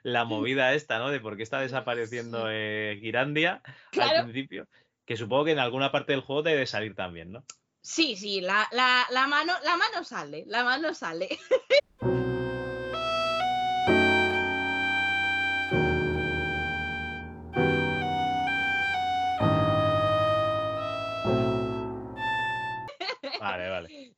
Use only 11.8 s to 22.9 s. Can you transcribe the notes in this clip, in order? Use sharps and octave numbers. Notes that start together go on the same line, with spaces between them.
C2 B2 F#3 C4 C5
E5
F#5
F#2 F#3 A3 D#4 G5
G5
E1 D#2 D#3 F#3 G5
G5
F#2 D#3 G3 B3 F#4 G5
F#5
G5
F#5
A1 G2 D#3 D#5
E5
B1 A2 F#3 A3 C4
A5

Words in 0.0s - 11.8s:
la movida esta, ¿no? De por qué está desapareciendo eh, Girandia claro. al principio. Que supongo que en alguna parte del juego debe salir también, ¿no? Sí, sí, la, la, la, mano, la mano sale, la mano sale.